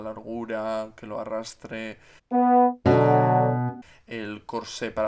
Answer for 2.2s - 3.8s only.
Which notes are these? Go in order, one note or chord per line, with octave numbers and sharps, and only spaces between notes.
B3
B2 D3 F#3